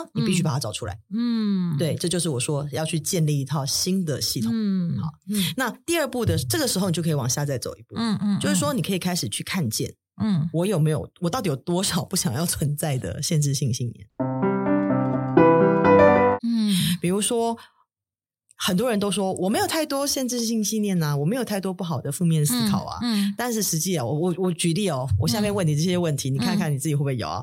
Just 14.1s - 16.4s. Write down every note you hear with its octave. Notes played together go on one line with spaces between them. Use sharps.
C3
G3
D4
C3
C3
E3 B4
G3
G2 B4
D5
B3
B4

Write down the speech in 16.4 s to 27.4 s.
嗯，比如说，很多人都说我没有太多限制性信念呐、啊，我没有太多不好的负面思考啊。嗯，嗯，但是实际啊，我我我举例哦，我下面问你这些问题，嗯、你看看你自己会不会有啊？